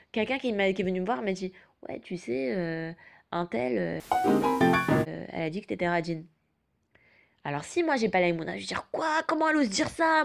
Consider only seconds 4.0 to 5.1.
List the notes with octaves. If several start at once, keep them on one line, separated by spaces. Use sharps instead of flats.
F#5
D3 G#3 A#3 C4 D#4 G4
C4 A#4 G#5 B5
C3 F3 A3 G5 A6
C#6 F#6 G#6 A6 D7
G#1 C#2 A#2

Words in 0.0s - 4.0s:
quelqu'un qui, qui est venu me voir m'a dit ouais tu sais un tel